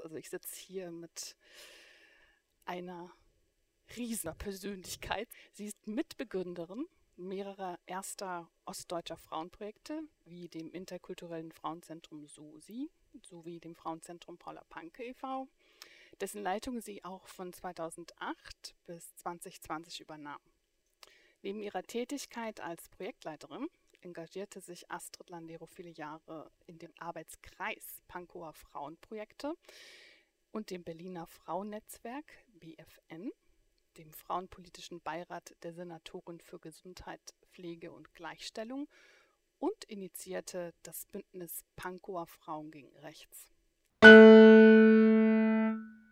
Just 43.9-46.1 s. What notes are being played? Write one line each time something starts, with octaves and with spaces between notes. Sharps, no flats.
A3 F#6